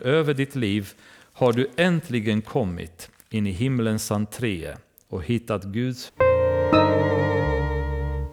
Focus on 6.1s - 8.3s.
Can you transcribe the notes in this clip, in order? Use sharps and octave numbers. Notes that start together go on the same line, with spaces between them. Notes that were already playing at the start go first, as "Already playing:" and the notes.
F2 A#2 D3 A#4 C5
G2 F#3 D#4 D#6 E6
C#2